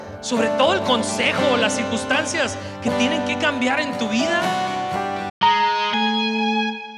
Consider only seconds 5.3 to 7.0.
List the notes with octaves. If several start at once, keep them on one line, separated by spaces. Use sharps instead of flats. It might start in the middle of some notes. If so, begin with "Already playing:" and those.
G#3 A#5
A3 G#5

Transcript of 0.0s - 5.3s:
sobre todo el consejo, las circunstancias que tienen que cambiar en tu vida.